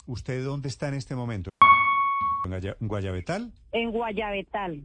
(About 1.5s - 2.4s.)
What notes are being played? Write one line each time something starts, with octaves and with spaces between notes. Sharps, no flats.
C#6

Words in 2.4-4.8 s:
¿En, Gaya- Guayabetal? En Guayabetal.